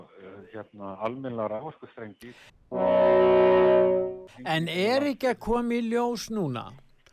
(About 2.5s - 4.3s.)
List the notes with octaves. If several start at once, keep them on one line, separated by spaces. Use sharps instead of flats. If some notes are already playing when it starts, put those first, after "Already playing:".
F#2 B2 F#3 D#5